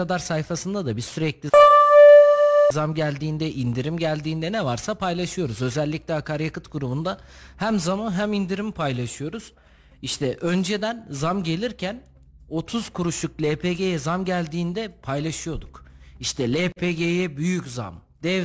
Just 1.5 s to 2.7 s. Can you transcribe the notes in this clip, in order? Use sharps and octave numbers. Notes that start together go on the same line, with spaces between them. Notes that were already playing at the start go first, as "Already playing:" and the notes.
D5